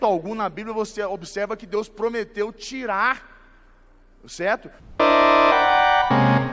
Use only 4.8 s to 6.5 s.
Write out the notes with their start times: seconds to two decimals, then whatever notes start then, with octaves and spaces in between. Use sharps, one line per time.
5.00 D4 E4 A#4 C5 D5 D#5
5.52 D5 F#5 G5 A#5 B5
6.10 C3 G#3 A#3 C#4